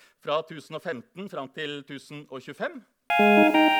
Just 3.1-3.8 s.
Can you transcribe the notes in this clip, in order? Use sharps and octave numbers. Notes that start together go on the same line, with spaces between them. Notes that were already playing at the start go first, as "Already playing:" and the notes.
Already playing: F5 G#5
G#3
D#4
D#4 G5 A#5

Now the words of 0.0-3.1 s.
fra 1015 fram til 1025.